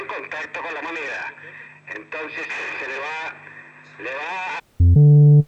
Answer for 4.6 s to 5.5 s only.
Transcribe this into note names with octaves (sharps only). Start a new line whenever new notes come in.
F2
D3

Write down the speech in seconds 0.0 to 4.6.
en contacto con la moneda. Entonces se le va, le va